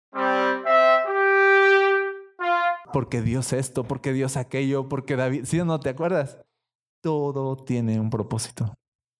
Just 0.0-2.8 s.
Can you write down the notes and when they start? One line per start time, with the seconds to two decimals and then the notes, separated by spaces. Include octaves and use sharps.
0.15 G3 C4
0.66 C4 E5
1.07 G4
2.40 F4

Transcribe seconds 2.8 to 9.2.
Dios esto, por qué Dios aquello, por qué David. ¿Sí no te acuerdas? Todo tiene un propósito.